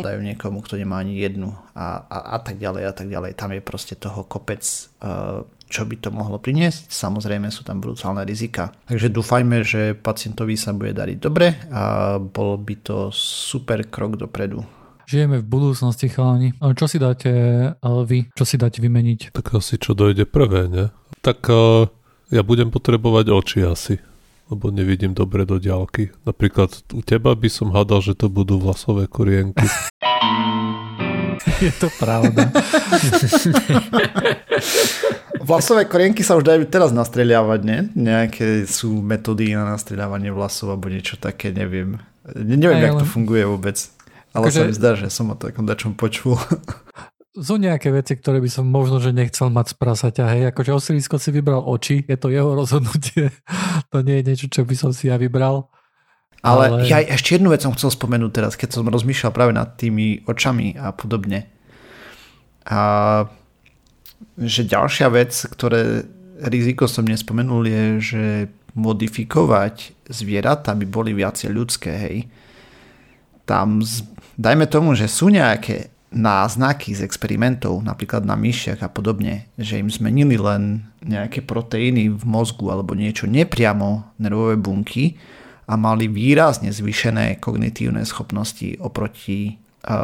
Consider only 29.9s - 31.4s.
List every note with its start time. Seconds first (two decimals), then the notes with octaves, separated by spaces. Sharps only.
30.03 D#5 F#5 B5
30.21 A2 A#3 A#5 C6
30.99 G2 B2 F3 G3